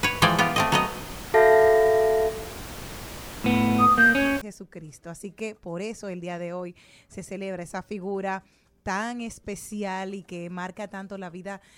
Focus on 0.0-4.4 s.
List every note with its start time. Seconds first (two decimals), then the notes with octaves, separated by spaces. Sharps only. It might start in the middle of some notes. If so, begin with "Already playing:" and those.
0.03 B4 C#5
0.22 E3 F3 G#3 D5 G5 G#5
0.39 B3 F4 G4
0.56 A3 C4 D#5
0.72 F#3 B3 D#5
1.34 F#4 A4 E5 F5 A5 A#6
3.44 A2 B3
3.79 D#6
3.98 A#3 G6
4.15 C#4 C#5